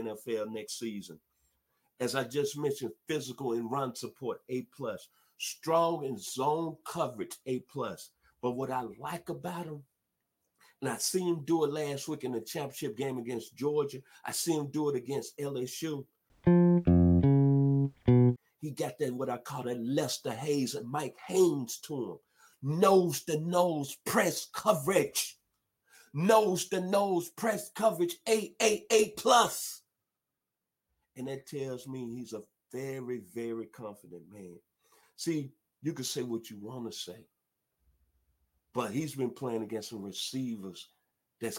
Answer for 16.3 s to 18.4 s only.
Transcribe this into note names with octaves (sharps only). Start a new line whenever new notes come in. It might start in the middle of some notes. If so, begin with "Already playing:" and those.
F3
F2
C#3
B2